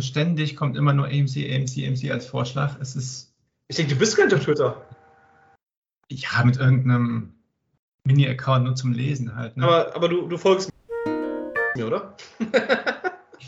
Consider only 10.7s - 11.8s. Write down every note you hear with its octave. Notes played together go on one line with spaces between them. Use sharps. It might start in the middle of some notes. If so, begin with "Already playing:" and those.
A#4
B3 C4 D#4 F4
C5 D5
A#4 D5 F5 G6